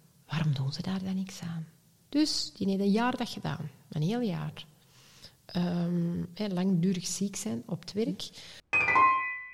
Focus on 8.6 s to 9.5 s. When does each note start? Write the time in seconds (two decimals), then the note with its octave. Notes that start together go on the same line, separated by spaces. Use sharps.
8.73 D#7
8.81 D7
8.88 B6
8.95 C6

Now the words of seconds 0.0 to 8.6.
Waarom doen ze daar dan niks aan? Dus die heeft een jaar dat gedaan. Een heel jaar. Ehm, langdurig ziek zijn op het werk.